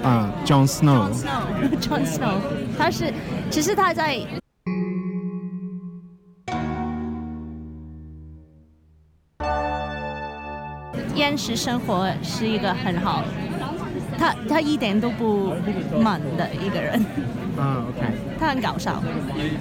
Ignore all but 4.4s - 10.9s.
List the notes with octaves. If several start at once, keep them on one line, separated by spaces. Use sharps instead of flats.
F3 F#3 G#4
D#2 F#4
D2 D4 F#5 A5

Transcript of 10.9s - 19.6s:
现实生活是一个很好，他他一点都不闷的一个人，啊，OK。他很搞笑。